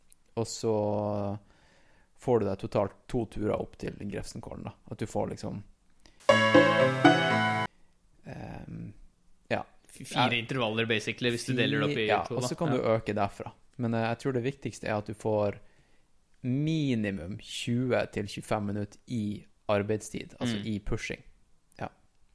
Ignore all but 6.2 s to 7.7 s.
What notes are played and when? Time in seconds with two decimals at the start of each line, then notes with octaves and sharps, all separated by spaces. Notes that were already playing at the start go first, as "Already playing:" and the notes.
6.29 A2 C#5
6.54 E3 C5
6.79 C3
7.04 E3 F#5
7.30 A2